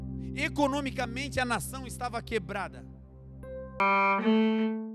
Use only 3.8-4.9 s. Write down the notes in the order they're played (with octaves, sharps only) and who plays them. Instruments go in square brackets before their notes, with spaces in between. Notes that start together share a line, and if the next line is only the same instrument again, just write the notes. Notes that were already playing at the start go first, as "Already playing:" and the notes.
Already playing: [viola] G3
A3